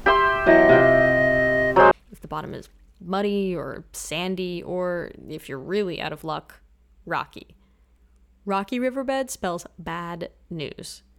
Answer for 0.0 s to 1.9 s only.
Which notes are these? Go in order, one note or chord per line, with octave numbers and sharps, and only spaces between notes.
G4 E5 C6
E3 F#3 B3 D#5
C3 F4 G5
F#3 G#3 C5